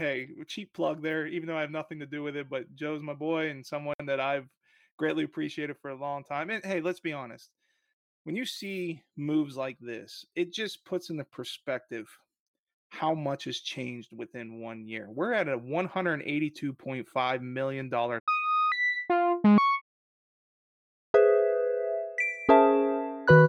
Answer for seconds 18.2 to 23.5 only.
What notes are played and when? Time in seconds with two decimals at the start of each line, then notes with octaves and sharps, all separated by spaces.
18.28 D#6
18.72 B6
19.10 F4
19.44 G#3
19.58 C#6
21.14 G#4 B4 C5 E5
22.18 B6 D7
22.49 C#4 G#4 A#4 C5 E5 A5
23.27 D#3 F#4 B4 B5 F#6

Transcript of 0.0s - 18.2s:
hey, cheap plug there. Even though I have nothing to do with it, but Joe's my boy and someone that I've greatly appreciated for a long time. And hey, let's be honest. When you see moves like this, it just puts into perspective how much has changed within one year. We're at a $182.5 million